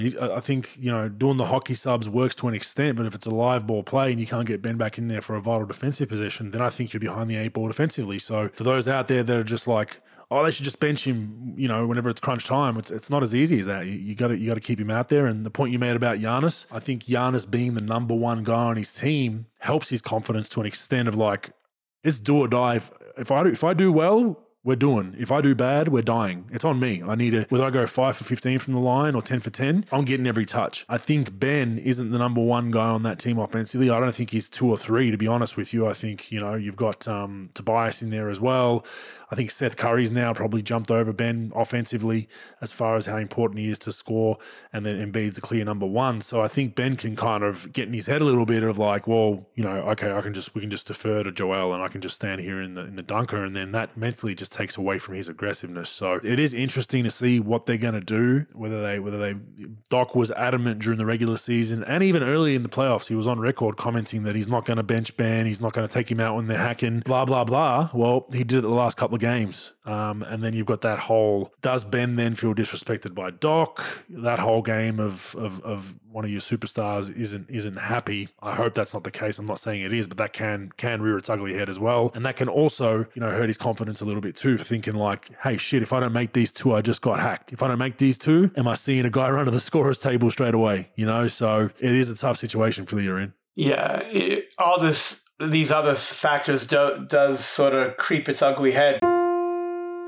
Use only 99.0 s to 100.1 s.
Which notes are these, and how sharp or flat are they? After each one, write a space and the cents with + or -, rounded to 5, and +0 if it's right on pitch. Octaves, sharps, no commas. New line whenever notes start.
F4 +0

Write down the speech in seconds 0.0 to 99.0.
He's, I think, you know, doing the hockey subs works to an extent, but if it's a live ball play and you can't get Ben back in there for a vital defensive possession, then I think you're behind the eight ball defensively. So for those out there that are just like, oh, they should just bench him, you know, whenever it's crunch time. It's, it's not as easy as that. You got to you got to keep him out there. And the point you made about Giannis, I think Giannis being the number one guy on his team helps his confidence to an extent of like, it's do or die. If, if I do, if I do well, we're doing. If I do bad, we're dying. It's on me. I need to, whether I go five for 15 from the line or 10 for 10, I'm getting every touch. I think Ben isn't the number one guy on that team offensively. I don't think he's two or three, to be honest with you. I think, you know, you've got um, Tobias in there as well. I think Seth Curry's now probably jumped over Ben offensively as far as how important he is to score. And then Embiid's the clear number one. So I think Ben can kind of get in his head a little bit of like, well, you know, okay, I can just, we can just defer to Joel and I can just stand here in the, in the dunker. And then that mentally just takes away from his aggressiveness. So it is interesting to see what they're going to do. Whether they whether they Doc was adamant during the regular season and even early in the playoffs, he was on record commenting that he's not going to bench Ben, he's not going to take him out when they're hacking, blah blah blah. Well, he did it the last couple of games, um, and then you've got that whole does Ben then feel disrespected by Doc? That whole game of of, of one of your superstars isn't isn't happy. I hope that's not the case. I'm not saying it is, but that can can rear its ugly head as well, and that can also you know hurt his confidence a little bit too, thinking like, hey shit, if I don't make these two, I just got hacked. If I don't make these two, am I seeing a guy run to the scorer's table straight away? You know, so it is a tough situation for the you're in. Yeah, it, all this these other factors do, does sort of creep its ugly head